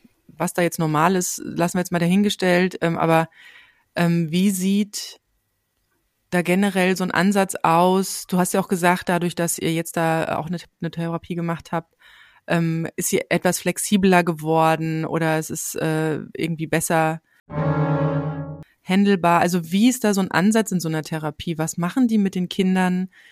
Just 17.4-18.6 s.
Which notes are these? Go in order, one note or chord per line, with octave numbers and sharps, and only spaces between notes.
F2 D3 D#3 C#4